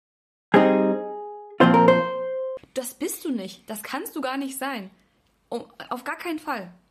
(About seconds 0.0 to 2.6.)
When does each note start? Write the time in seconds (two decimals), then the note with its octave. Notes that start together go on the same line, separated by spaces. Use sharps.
0.54 G3 C4 D#4 G#4
1.60 A#2 F3 C4 F4 C5
1.74 A#4
1.88 C5